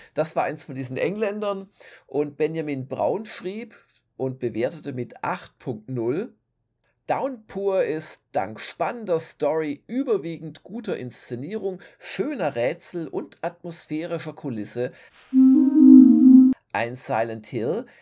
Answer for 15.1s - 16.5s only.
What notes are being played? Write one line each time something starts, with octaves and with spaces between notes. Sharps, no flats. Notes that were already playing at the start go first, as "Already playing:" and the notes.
C4
D#4
C4
A#3
C4